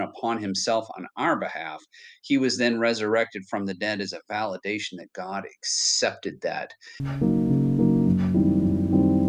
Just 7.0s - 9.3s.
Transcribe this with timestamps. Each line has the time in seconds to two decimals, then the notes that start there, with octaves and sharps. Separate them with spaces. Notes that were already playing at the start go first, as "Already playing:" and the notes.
Already playing: C#3
7.21 F#3 A#3 D#4
7.49 C#3
7.78 F#3 A#3 D#4
8.06 F#2
8.34 D#3 G3 C4 E4
8.62 F#2
8.91 D#3 G3 C4 E4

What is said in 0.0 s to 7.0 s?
upon himself on our behalf. He was then resurrected from the dead as a validation that God accepted that